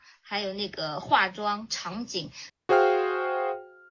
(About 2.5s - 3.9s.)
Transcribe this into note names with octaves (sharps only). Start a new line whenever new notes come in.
F#4 G#4 C5 F5 G5 F6